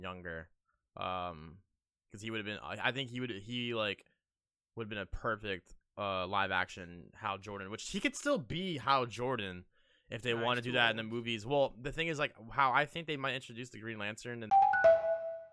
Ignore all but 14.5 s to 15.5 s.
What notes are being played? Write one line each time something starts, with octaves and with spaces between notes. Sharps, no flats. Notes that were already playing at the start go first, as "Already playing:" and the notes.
G5
G#5
F#6
E5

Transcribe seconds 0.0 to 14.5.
younger. Um, because he would have been. I think he would. He like would have been a perfect uh live action Hal Jordan, which he could still be Hal Jordan if they Nah, want to do that in the movies. Well, the thing is like how I think they might introduce the Green Lantern in